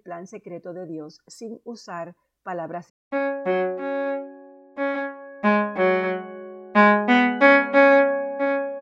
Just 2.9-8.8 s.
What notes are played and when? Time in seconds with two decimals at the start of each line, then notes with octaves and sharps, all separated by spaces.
3.12 C#4
3.46 F#3
3.79 C#4
4.78 C#4
5.44 G#3
5.76 F#3
6.75 G#3
7.08 B3
7.41 C#4
7.74 C#4
8.40 C#4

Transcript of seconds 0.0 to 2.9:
plan secreto de Dios sin usar palabras